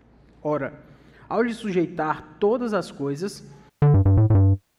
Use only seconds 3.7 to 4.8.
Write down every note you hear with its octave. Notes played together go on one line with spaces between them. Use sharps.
D3
G2
G2
A2
A2
G2